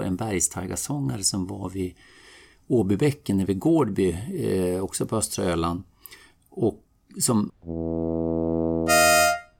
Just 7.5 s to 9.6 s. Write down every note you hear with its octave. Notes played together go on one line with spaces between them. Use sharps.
E2
D#5 F5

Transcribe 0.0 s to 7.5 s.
en bergstaigasångare som var vid Åbybäcken vid Gårdby, eh, också på östra Öland. Och, som,